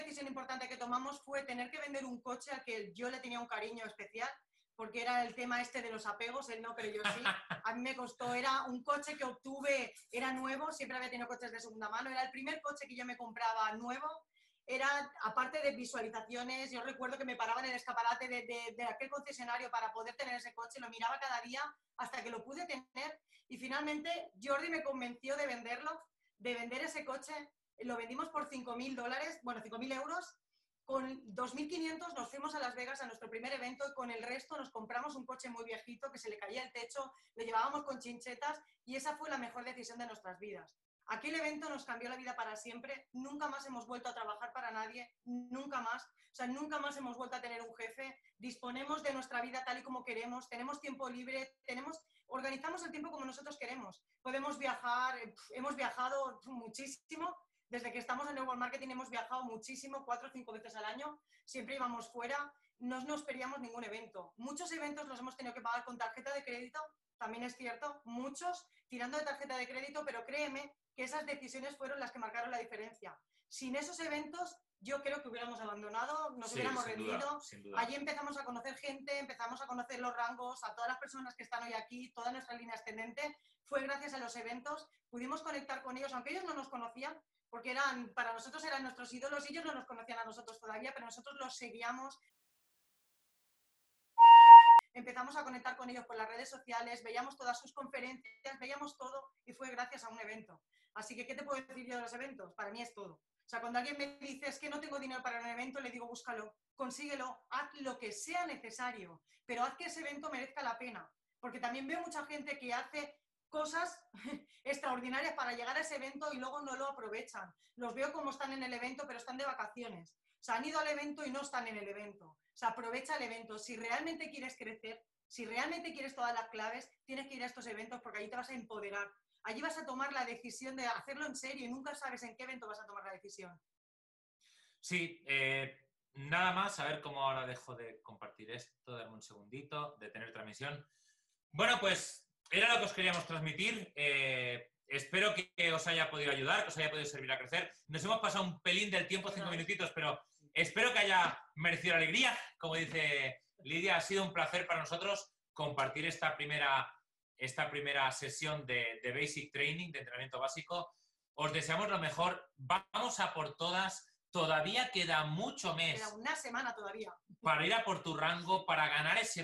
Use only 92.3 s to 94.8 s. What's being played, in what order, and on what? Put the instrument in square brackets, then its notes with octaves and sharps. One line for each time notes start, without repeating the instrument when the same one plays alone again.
[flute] A#5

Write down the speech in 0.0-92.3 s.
decisión importante que tomamos fue tener que vender un coche al que yo le tenía un cariño especial, porque era el tema este de los apegos, él no, pero yo sí. A mí me costó, era un coche que obtuve, era nuevo, siempre había tenido coches de segunda mano, era el primer coche que yo me compraba nuevo era, aparte de visualizaciones, yo recuerdo que me paraba en el escaparate de, aquel concesionario para poder tener ese coche, lo miraba cada día hasta que lo pude tener y finalmente Jordi me convenció de venderlo, de vender ese coche, lo vendimos por 5.000 dólares, bueno, 5.000 euros, con 2.500 nos fuimos a Las Vegas a nuestro primer evento y con el resto nos compramos un coche muy viejito que se le caía el techo, lo llevábamos con chinchetas y esa fue la mejor decisión de nuestras vidas. Aquel evento nos cambió la vida para siempre, nunca más hemos vuelto a trabajar para nadie, nunca más, o sea, nunca más hemos vuelto a tener un jefe, disponemos de nuestra vida tal y como queremos, tenemos tiempo libre, tenemos, organizamos el tiempo como nosotros queremos, podemos viajar, hemos viajado muchísimo, desde que estamos en Network Marketing hemos viajado muchísimo, cuatro o cinco veces al año, siempre íbamos fuera, no nos perdíamos ningún evento. Muchos eventos los hemos tenido que pagar con tarjeta de crédito, también es cierto, muchos tirando de tarjeta de crédito, pero créeme que esas decisiones fueron las que marcaron la diferencia. Sin esos eventos yo creo que hubiéramos abandonado, nos Sí, hubiéramos rendido. Allí empezamos a conocer gente, empezamos a conocer los rangos, a todas las personas que están hoy aquí, toda nuestra línea ascendente. Fue gracias a los eventos, pudimos conectar con ellos, aunque ellos no nos conocían, porque eran, para nosotros eran nuestros ídolos, ellos no nos conocían a nosotros todavía, pero nosotros los seguíamos,